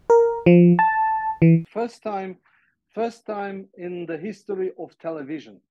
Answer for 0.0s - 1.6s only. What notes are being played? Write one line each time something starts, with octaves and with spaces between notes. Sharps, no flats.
A#4
F3
A5
E3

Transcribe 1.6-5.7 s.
First time, first time in the history of television.